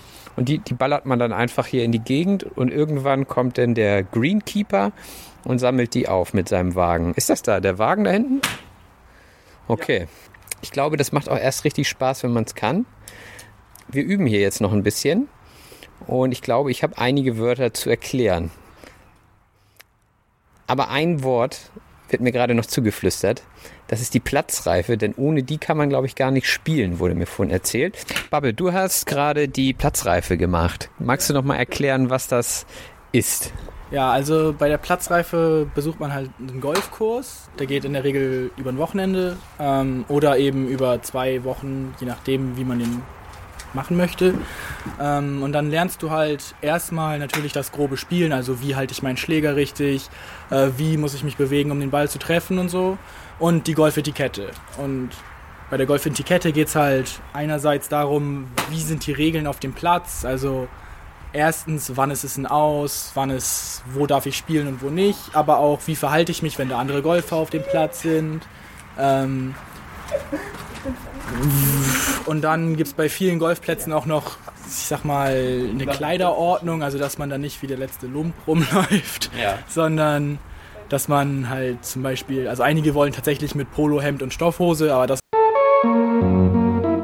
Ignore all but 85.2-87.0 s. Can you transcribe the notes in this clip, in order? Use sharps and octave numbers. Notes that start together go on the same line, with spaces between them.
A4
C#5
A#3
F#2
A#3
E4